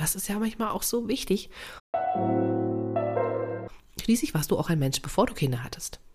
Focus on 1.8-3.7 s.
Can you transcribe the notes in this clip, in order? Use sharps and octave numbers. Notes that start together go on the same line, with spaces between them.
E5 F#5
A2 F#3 A3 C4
D5 E5
A#4 C5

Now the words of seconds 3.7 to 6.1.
Schließlich warst du auch ein Mensch, bevor du Kinder hattest.